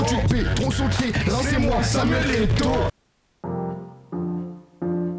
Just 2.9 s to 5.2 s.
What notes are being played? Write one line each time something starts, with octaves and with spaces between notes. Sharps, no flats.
F2 C3 G3 A#3
F2 D3 F3
F2 F3 D4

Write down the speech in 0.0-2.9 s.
Tu paies, trop Samuel Eto.